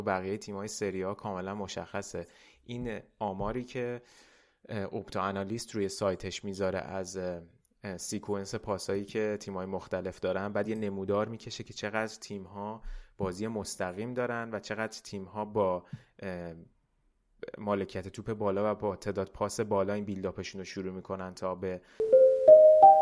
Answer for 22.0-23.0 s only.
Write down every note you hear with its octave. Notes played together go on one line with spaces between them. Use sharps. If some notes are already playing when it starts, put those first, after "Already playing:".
Already playing: A4
C5
D#5
G5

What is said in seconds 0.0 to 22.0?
بقیه تیمای ها کاملا مشخصه. این آماری که اپتا انالیست روی سایتش می‌ذاره از سیکونس پاسایی که تیمای مختلف دارن بعد یه نمودار می‌کشه که چقدر تیم ها بازی مستقیم دارن و چقدر تیم ها با مالکیت توپ بالا و با تعداد پاس بالا این بیلداپشون رو شروع می‌کنن تا به